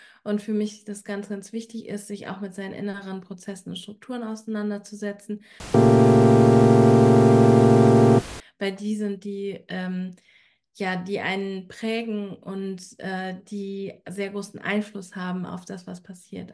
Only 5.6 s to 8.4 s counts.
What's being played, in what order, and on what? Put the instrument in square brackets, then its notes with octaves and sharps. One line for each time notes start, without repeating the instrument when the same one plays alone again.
[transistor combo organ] A#2 C#3 A3 A#3 G4